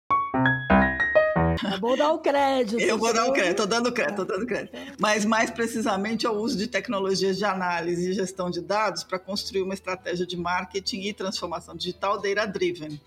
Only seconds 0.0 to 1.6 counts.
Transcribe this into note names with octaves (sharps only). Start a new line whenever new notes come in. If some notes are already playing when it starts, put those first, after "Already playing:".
C#6
C3
G#6
C2
A#6
A#6
D#5
E2